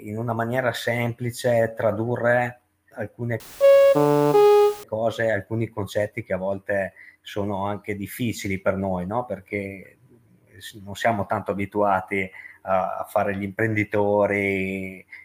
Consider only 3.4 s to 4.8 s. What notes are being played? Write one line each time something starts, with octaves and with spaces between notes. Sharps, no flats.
C#5
D3
G#4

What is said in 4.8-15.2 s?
cose, alcuni concetti che a volte sono anche difficili per noi, no? perché non siamo tanto abituati a, a fare gli imprenditori